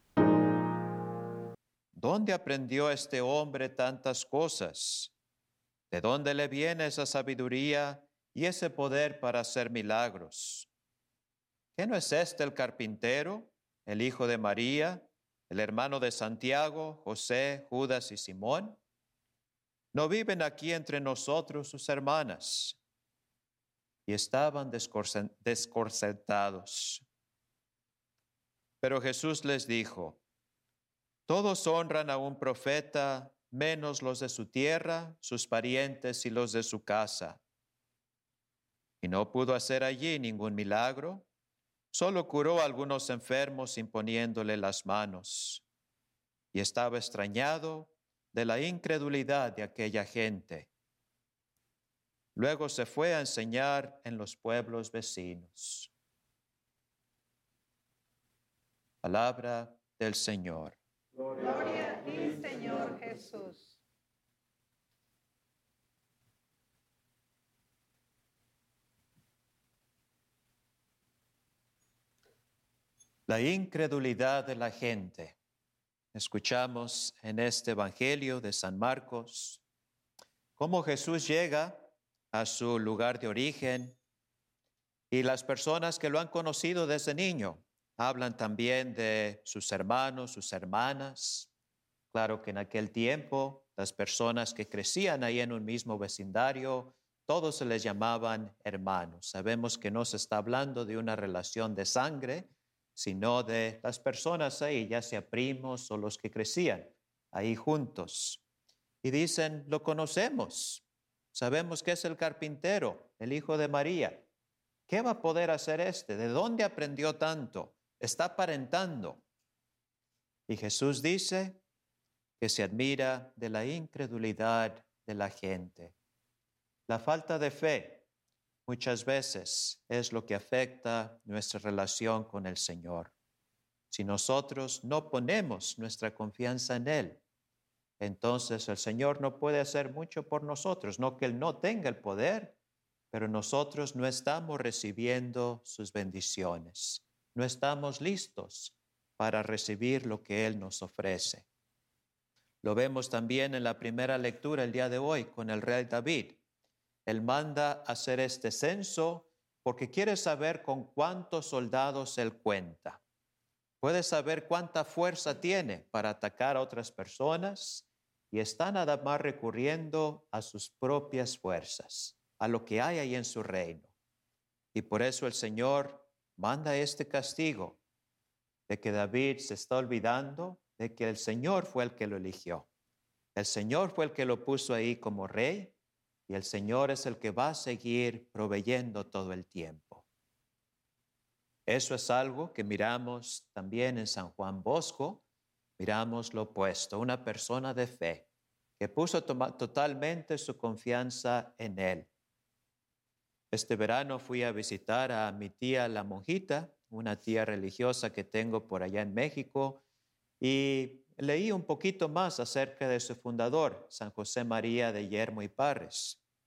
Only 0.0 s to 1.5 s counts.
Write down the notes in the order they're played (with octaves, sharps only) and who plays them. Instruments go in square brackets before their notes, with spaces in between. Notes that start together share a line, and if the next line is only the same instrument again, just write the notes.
[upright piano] A#2 F3 G#3 D#4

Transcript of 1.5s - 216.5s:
¿dónde aprendió este hombre tantas cosas? ¿De dónde le viene esa sabiduría y ese poder para hacer milagros? ¿Qué no es este el carpintero, el hijo de María, el hermano de Santiago, José, Judas y Simón? ¿No viven aquí entre nosotros sus hermanas? Y estaban desconcertados. Pero Jesús les dijo, todos honran a un profeta menos los de su tierra, sus parientes y los de su casa. Y no pudo hacer allí ningún milagro, solo curó a algunos enfermos imponiéndole las manos. Y estaba extrañado de la incredulidad de aquella gente. Luego se fue a enseñar en los pueblos vecinos. Palabra del Señor. Gloria a ti, Señor Jesús. La incredulidad de la gente. Escuchamos en este Evangelio de San Marcos cómo Jesús llega a su lugar de origen y las personas que lo han conocido desde niño hablan también de sus hermanos, sus hermanas. Claro que en aquel tiempo las personas que crecían ahí en un mismo vecindario, todos se les llamaban hermanos. Sabemos que no se está hablando de una relación de sangre, sino de las personas ahí, ya sea primos o los que crecían ahí juntos. Y dicen, lo conocemos, sabemos que es el carpintero, el hijo de María. ¿Qué va a poder hacer este? ¿De dónde aprendió tanto? Está aparentando. Y Jesús dice, que se admira de la incredulidad de la gente. La falta de fe muchas veces es lo que afecta nuestra relación con el Señor. Si nosotros no ponemos nuestra confianza en Él, entonces el Señor no puede hacer mucho por nosotros, no que Él no tenga el poder, pero nosotros no estamos recibiendo sus bendiciones, no estamos listos para recibir lo que Él nos ofrece. Lo vemos también en la primera lectura el día de hoy con el rey David. Él manda hacer este censo porque quiere saber con cuántos soldados él cuenta. Puede saber cuánta fuerza tiene para atacar a otras personas y está nada más recurriendo a sus propias fuerzas, a lo que hay ahí en su reino. Y por eso el Señor manda este castigo de que David se está olvidando de que el Señor fue el que lo eligió. El Señor fue el que lo puso ahí como rey y el Señor es el que va a seguir proveyendo todo el tiempo. Eso es algo que miramos también en San Juan Bosco, miramos lo opuesto, una persona de fe que puso totalmente su confianza en Él. Este verano fui a visitar a mi tía la monjita, una tía religiosa que tengo por allá en México, y leí un poquito más acerca de su fundador, San José María de Yermo y Parres,